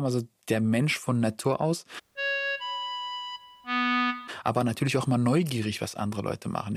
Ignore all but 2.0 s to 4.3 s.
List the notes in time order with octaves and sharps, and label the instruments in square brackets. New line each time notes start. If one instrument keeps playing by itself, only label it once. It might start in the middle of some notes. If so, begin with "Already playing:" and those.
[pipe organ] C#5
B5
B3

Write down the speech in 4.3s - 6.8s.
aber natürlich auch mal neugierig, was andere Leute machen.